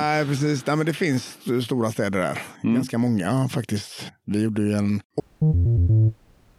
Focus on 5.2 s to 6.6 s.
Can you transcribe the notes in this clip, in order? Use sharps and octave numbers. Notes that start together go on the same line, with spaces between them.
D#3
F2
A#2
F2
A2